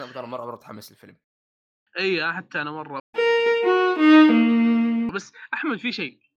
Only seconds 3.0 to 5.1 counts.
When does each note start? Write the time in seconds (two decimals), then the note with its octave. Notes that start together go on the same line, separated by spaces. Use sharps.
3.16 A#4
3.64 F#4
3.99 D#4
4.32 A#3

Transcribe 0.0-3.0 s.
أنا ترى مرة مره متحمس للفيلم. اي حتى أنا مرة.